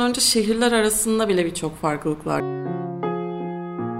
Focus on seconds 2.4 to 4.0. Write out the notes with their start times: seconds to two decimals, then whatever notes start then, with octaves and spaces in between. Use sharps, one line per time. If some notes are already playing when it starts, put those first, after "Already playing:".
Already playing: C#3 F#4
2.65 F3
3.03 F3 G#4
3.40 F3
3.78 A#2